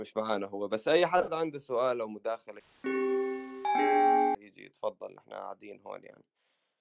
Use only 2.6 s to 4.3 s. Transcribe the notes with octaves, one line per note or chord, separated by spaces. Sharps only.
C4 G4
G#5
B3 D4 G#4 G5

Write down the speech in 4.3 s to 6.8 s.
يجي يتفضل نحن قاعدين هون يعني.